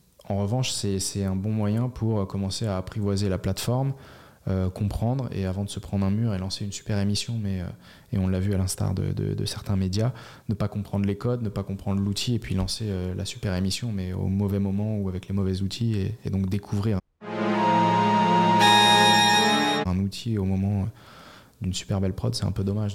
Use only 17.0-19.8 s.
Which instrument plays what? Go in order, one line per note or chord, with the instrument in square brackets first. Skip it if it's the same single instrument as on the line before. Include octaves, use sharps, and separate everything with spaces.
[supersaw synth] A2 F3 G#3
[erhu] A#5
[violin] G#5 A#6
[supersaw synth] D3 G#3 A3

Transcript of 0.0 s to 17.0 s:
en revanche, c'est un bon moyen pour euh, commencer à apprivoiser la plateforme, euh, comprendre et avant de se prendre un mur et lancer une super émission, mais euh, et on l'a vu à l'instar de, certains médias, ne pas comprendre les codes, ne pas comprendre l'outil et puis lancer la super émission, mais au mauvais moment ou avec les mauvais outils et, donc découvrir